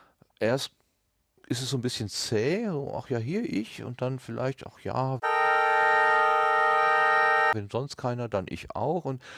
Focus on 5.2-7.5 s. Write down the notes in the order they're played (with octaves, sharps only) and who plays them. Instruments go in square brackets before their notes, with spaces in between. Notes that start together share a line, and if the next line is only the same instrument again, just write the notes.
[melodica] A4 A#4 D#5 G5